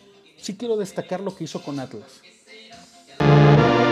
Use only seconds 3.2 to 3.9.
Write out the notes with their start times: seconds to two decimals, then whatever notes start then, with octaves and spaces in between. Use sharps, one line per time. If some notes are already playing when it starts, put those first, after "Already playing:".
Already playing: D2 D3 F3 G#3
3.55 B2 A#3 D4 F4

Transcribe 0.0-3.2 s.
sí quiero destacar lo que hizo con Atlas.